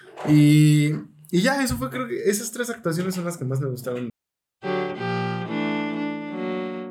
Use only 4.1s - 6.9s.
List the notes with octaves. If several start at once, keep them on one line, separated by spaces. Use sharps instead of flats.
D3 F#3 G4
A#2 F3 G4
E3 A3 D4
D4
F#3 A#3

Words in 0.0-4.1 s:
Y, y ya, eso fue, creo que esas tres actuaciones son las que más me gustaron